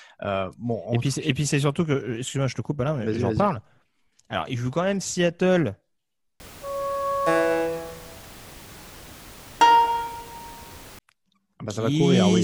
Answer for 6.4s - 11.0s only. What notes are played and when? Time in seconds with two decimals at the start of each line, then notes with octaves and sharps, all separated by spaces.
6.65 C#5
7.26 E3
9.61 A#4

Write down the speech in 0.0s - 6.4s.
Euh, bon, en- Et puis, c'est- et puis c'est surtout que, excuse-moi, je te coupe là, mais j'en parle. Alors, il joue quand même Seattle,